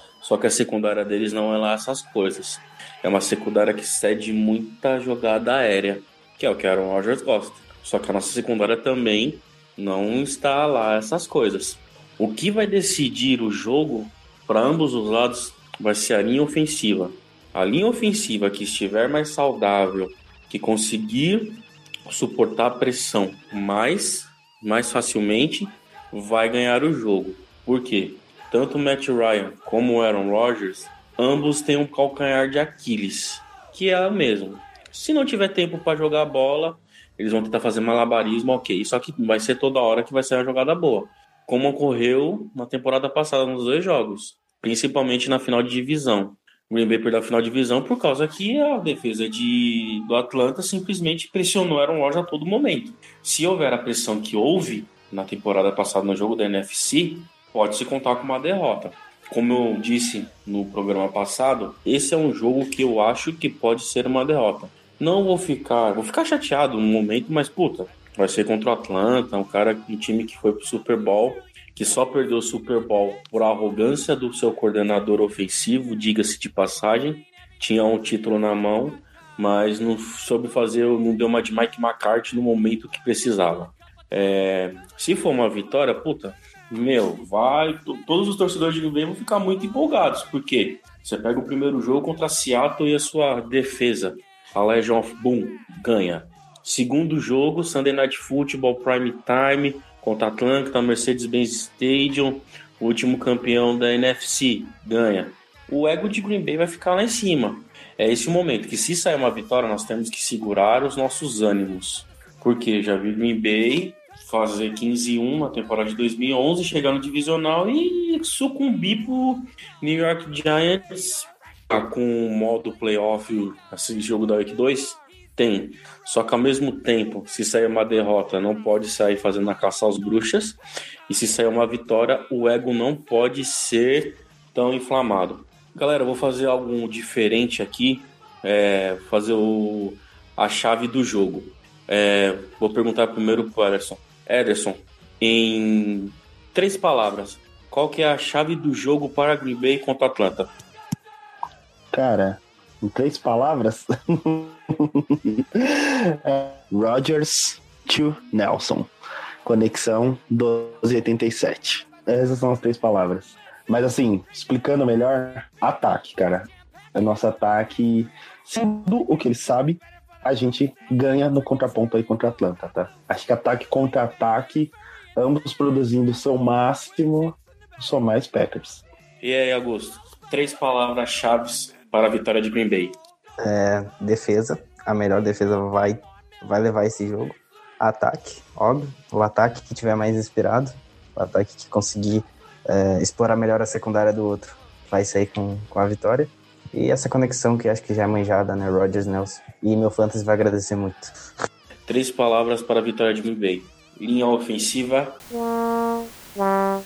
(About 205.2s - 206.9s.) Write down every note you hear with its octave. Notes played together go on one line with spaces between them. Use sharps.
A#3
G3